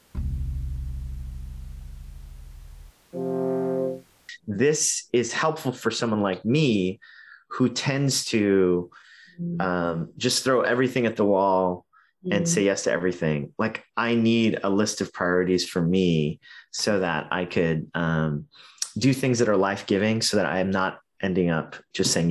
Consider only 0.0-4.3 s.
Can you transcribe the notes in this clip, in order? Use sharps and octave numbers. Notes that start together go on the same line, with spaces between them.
D#1 C2
C3 F3